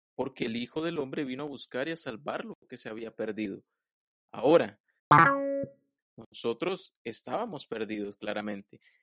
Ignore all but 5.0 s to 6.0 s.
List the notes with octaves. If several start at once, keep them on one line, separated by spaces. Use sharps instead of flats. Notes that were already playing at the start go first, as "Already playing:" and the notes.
D3
E3
C#4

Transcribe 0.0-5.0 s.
porque el Hijo del Hombre vino a buscar y a salvar lo que se había perdido. Ahora,